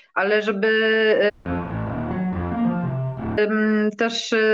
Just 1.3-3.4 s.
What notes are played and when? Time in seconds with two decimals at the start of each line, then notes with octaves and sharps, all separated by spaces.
1.46 F2
1.65 A1
1.86 D#1
2.11 F#3
2.33 F2
2.52 A#3
2.65 F3
2.83 C3
3.17 D1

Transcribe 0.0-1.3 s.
ale żeby